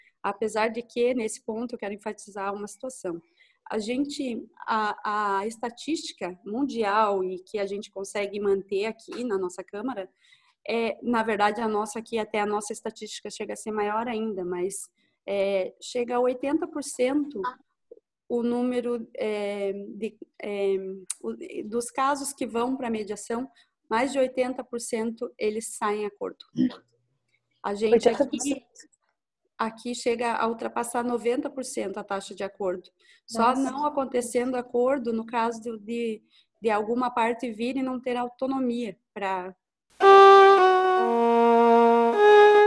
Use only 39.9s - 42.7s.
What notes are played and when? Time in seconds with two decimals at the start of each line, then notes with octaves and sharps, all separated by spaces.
40.02 G4
40.61 F#4
41.03 A#3
42.16 G#4